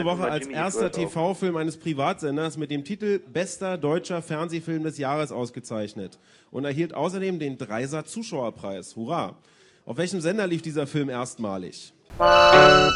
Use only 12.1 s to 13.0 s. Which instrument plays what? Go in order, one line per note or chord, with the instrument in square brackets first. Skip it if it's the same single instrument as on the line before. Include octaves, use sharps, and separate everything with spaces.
[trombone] F3 [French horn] D5 [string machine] E6 F#6
[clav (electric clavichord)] D3 F#3 F#4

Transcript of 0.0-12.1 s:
Woche als Jimmy erster. TV-Film eines Privatsenders mit dem Titel Bester deutscher Fernsehfilm des Jahres ausgezeichnet und erhielt außerdem den Dreiser Zuschauerpreis. Hurra! Auf welchem Sender lief dieser Film erstmalig?